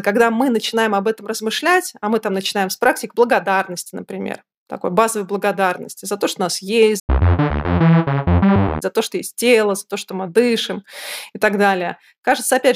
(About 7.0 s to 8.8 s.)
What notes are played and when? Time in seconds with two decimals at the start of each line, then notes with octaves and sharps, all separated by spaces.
7.09 C2
7.21 F2
7.39 D3
7.50 D2
7.65 F2
7.80 E3
8.07 C#3
8.27 F2
8.42 G3
8.56 G2
8.68 D#2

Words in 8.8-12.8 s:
за то, что есть тело, за то, что мы дышим и так далее. Кажется, опять